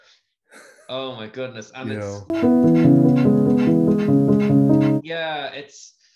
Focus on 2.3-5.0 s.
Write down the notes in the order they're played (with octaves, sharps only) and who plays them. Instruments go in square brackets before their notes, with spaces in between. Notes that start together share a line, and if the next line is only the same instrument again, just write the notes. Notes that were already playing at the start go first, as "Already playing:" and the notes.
Already playing: [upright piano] E4
B3
E3
C#3
B3
G#3
B3
E3
G#3
C#3
G#3
C#3
D#4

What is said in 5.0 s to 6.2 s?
yeah it's